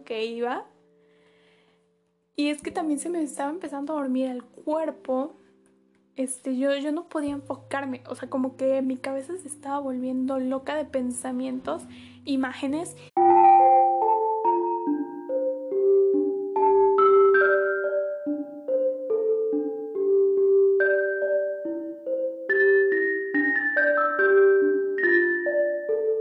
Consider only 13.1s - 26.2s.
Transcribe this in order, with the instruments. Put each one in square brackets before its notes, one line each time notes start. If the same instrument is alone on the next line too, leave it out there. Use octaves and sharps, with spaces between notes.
[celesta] F4 G5
A5
G5
C5
A4 A5
F4 A#5
D4
C5
G4
D4
G4 A5
G4 E6
G6
D5 F6
D5
D4
C5
A4
D4
G4
G4
D5 G6
D5
E4
C5
G4 A6
E4 A#6
D4 A#6
A6
D5 G6
E6
G4 G6
D4
A#6
F4 A6
D5
A4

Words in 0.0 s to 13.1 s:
que iba. Y es que también se me estaba empezando a dormir el cuerpo. Este, yo, yo no podía enfocarme, o sea, como que mi cabeza se estaba volviendo loca de pensamientos, imágenes,